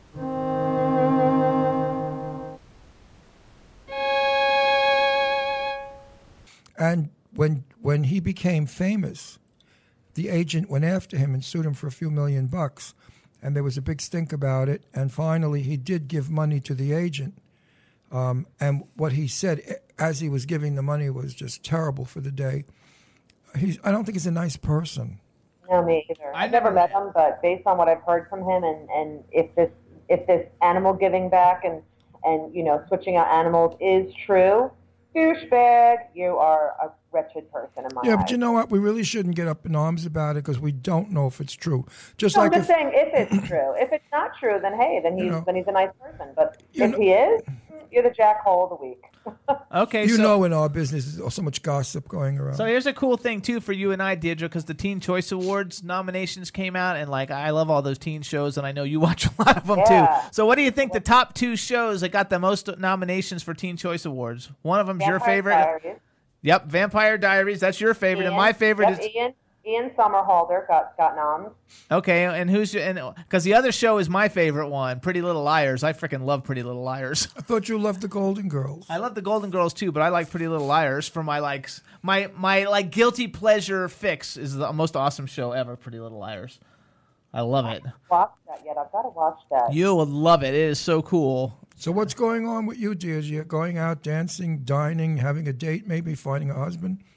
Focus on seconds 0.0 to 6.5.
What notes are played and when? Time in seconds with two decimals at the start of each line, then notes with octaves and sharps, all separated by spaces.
0.17 D#3 C4
3.94 C#5 G#5